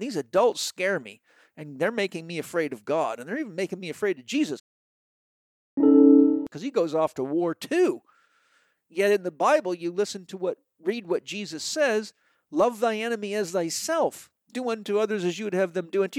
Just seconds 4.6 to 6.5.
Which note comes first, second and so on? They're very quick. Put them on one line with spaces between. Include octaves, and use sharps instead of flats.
C#4 D#4 A4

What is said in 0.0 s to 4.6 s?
These adults scare me, and they're making me afraid of God, and they're even making me afraid of Jesus